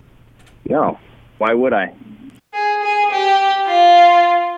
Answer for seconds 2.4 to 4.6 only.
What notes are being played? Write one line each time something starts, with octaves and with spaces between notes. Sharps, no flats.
G#4
G#4
G4
F4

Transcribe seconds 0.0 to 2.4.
No, why would I?